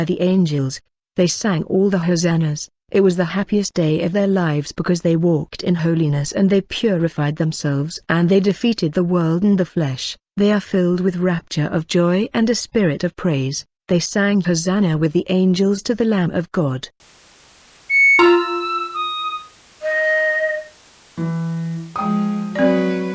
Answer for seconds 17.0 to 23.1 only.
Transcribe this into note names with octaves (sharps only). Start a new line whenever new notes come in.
C#7
F4 A#5 E6
D#6
D#5
E3
F3 G#3 G5 D#6
F#3 C4 B4 D5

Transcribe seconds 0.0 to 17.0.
the angels. They sang all the hosannas. It was the happiest day of their lives because they walked in holiness and they purified themselves and they defeated the world and the flesh. They are filled with rapture of joy and a spirit of praise. They sang Hosanna with the angels to the Lamb of God.